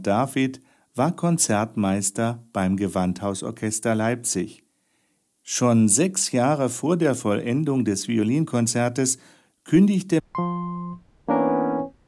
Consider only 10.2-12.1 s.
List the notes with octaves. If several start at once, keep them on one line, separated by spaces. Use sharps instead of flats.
F3 C6
E3 A#3 B3 C#4 D4 A#4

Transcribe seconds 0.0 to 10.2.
David war Konzertmeister beim Gewandhausorchester Leipzig. Schon sechs Jahre vor der Vollendung des Violinkonzertes kündigte